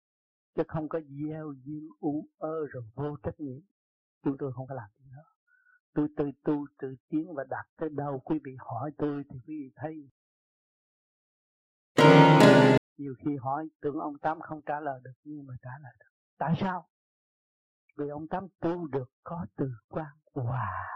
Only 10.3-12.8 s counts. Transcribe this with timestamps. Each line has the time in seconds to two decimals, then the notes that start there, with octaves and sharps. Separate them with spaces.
11.98 D3 D#3 F3 C#4 A#4
12.40 C3 G#3 D4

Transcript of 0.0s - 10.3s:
Chứ không có gieo duyên ú, ơ rồi vô trách nhiệm chúng tôi không có làm gì nữa. Tôi tự tu tự tiến và đạt tới đâu, quý vị hỏi tôi thì quý vị thấy.